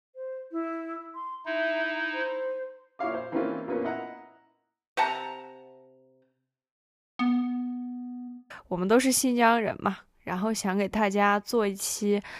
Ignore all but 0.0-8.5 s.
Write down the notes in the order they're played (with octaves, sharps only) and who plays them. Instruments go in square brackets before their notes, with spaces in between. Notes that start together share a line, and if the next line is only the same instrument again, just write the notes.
[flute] C5
E4
C6
[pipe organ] D#4 E4 [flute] E5
[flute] C5
[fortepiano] A#2 E4 C#5 F5 D6
C5
E3 A#3 C4 C#4 D#4 F4
A#2 A#3 B3 C#4
E4 D#5 E5 F#5 A#5
[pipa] C3 F#5 A5 A#5
[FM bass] B3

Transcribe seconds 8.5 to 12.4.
我们都是新疆人嘛，然后想给大家做一期